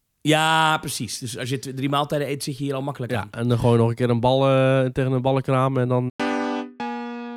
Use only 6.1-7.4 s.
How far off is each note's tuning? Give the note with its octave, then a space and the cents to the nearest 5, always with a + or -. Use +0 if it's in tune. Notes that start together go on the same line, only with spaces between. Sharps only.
B3 +0 D4 +0 G4 +15
A#3 +40 G#5 +10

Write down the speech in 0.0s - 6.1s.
Ja, precies. Dus als je drie maaltijden eet, zit je hier al makkelijk Ja, aan. en dan je nog een keer een bal eh, tegen een ballenkraam en dan...